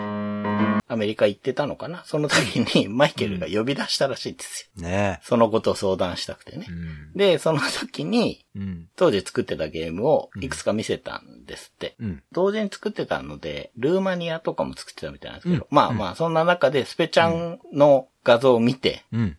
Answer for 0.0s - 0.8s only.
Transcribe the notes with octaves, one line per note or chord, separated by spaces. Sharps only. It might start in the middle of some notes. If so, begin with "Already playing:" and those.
Already playing: G#2
G#2
A2